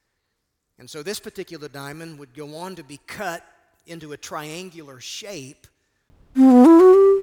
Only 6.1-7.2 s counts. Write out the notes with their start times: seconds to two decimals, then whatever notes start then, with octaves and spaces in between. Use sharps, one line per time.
6.36 C4
6.51 B3
6.65 E4
6.80 F#4
6.94 G4